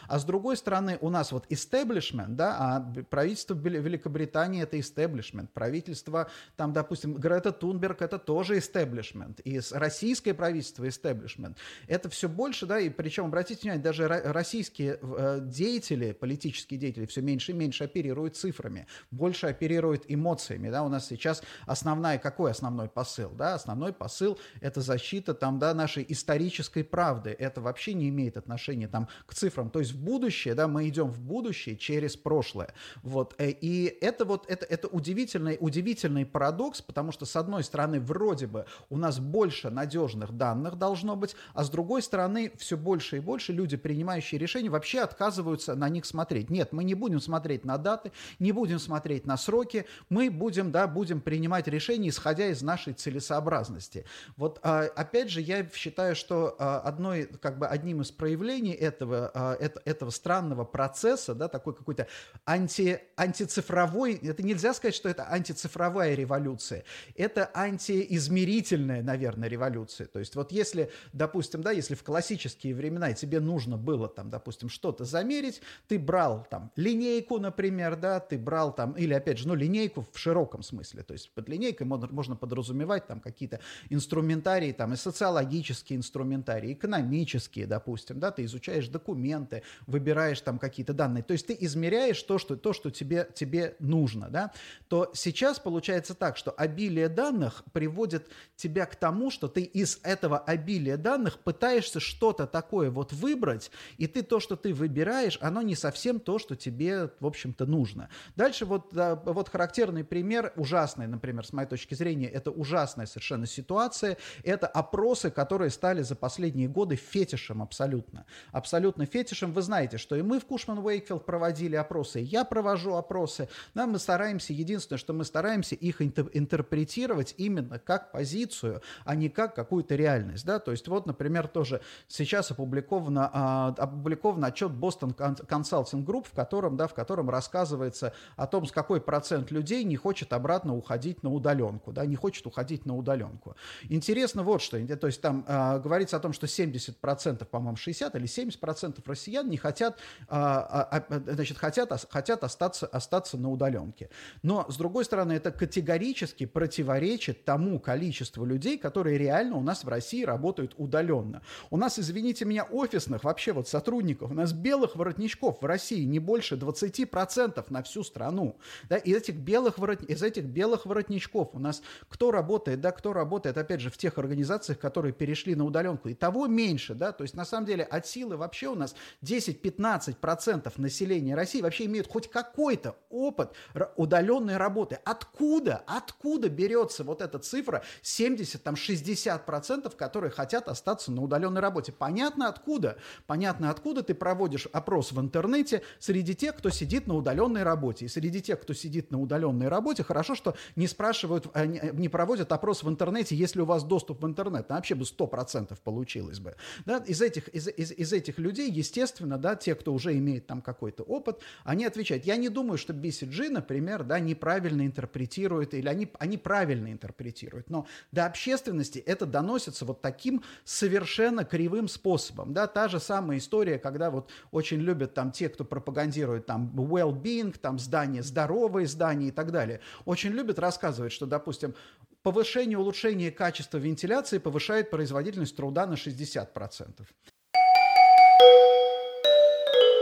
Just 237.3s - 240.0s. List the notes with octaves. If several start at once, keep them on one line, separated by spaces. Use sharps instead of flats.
F#5
G5
F#5
F#5
B4
D5
C#5
B4
A4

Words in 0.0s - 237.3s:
А с другой стороны, у нас вот establishment, да, а правительство Великобритании это establishment, правительство, там, допустим, Грета Тунберг это тоже establishment, и российское правительство establishment. Это все больше, да, и причем, обратите внимание, даже российские э, деятели, политические деятели все меньше и меньше оперируют цифрами, больше оперируют эмоциями, да, у нас сейчас основная, как какой основной посыл? Да? Основной посыл– это защита там, да, нашей исторической правды. Это вообще не имеет отношения там, к цифрам. То есть в будущее, да, мы идем в будущее через прошлое. Вот. Э, и это вот это, это удивительный, удивительный парадокс, потому что, с одной стороны, вроде бы у нас больше надежных данных должно быть, а с другой стороны, все больше и больше люди, принимающие решения, вообще отказываются на них смотреть. Нет, мы не будем смотреть на даты, не будем смотреть на сроки, мы будем, да, будем принимать решения, исходя из нашей целесообразности. Вот, а, опять же, я считаю, что а, одной, как бы одним из проявлений этого, а, этого странного процесса, да, такой какой-то анти, антицифровой, это нельзя сказать, что это антицифровая революция, это антиизмерительная, наверное, революция. То есть вот если, допустим, да, если в классические времена тебе нужно было там, допустим, что-то замерить, ты брал там линейку, например, да, ты брал там, или опять же, ну, линейку в широком смысле, то есть под линейкой можно, можно подразумевать там какие-то инструментарии, там и социологические инструментарии, экономические, допустим, да, ты изучаешь документы, выбираешь там какие-то данные, то есть ты измеряешь то, что, то, что тебе, тебе нужно, да, то сейчас получается так, что обилие данных приводит тебя к тому, что ты из этого обилия данных пытаешься что-то такое вот выбрать, и ты то, что ты выбираешь, оно не совсем то, что тебе, в общем-то, нужно. Дальше вот, вот характерный пример, ужасный, например, с моей точки зрения, это ужасная совершенно ситуация, это опросы, которые стали за последние годы фетишем абсолютно. Абсолютно фетишем. Вы знаете, что и мы в Кушман Уэйкфилд проводили опросы, и я провожу опросы. Да, мы стараемся, единственное, что мы стараемся их интерпретировать именно как позицию, а не как какую-то реальность. Да? То есть вот, например, тоже сейчас опубликовано, а, опубликован отчет Boston Consulting Group, в котором, да, в котором рассказывается о том, с какой процент людей не хочет обратно уходить на удаленку, да, не хочет уходить на удаленку. Интересно вот что, то есть там э, говорится о том, что 70%, по-моему, 60 или 70% россиян не хотят, э, э, значит, хотят, хотят остаться, остаться на удаленке. Но, с другой стороны, это категорически противоречит тому количеству людей, которые реально у нас в России работают удаленно. У нас, извините меня, офисных вообще вот сотрудников, у нас белых воротничков в России не больше 20% на всю страну. Да, из этих белых, ворот... из этих белых воротничков у нас кто работает, да, кто работает, опять же, в тех организациях, которые перешли на удаленку, и того меньше, да, то есть на самом деле от силы вообще у нас 10-15% населения России вообще имеют хоть какой-то опыт удаленной работы. Откуда, откуда берется вот эта цифра 70-60%, которые хотят остаться на удаленной работе? Понятно откуда? Понятно откуда ты проводишь опрос в интернете среди тех, кто сидит на удаленной работе. И среди тех, кто сидит на удаленной работе, хорошо, что не спрашивают, э, не проводят опрос в интернете, если у вас доступ в интернет. Там вообще бы 100% получилось бы. Да? Из, этих, из, из, из этих людей, естественно, да, те, кто уже имеет там какой-то опыт, они отвечают. Я не думаю, что BCG, например, да, неправильно интерпретирует, или они, они правильно интерпретируют. Но до общественности это доносится вот таким совершенно кривым способом. Да? Та же самая история, когда вот очень любят там те, кто пропагандирует там well-being, там здания, здоровые здания и так далее, очень любят рассказывать, что, допустим, System. him Повышение, улучшение качества вентиляции повышает производительность труда на 60%.